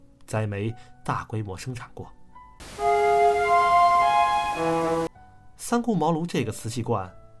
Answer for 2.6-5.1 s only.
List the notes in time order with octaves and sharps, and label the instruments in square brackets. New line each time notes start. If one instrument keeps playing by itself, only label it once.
[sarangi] G#4 [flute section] F5
[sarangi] C6
G#5
E3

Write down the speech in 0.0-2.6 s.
再没大规模生产过。